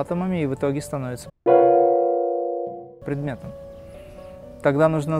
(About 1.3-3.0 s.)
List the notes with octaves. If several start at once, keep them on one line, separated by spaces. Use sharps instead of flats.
F4 A#4 B4 C#5 F5 F#5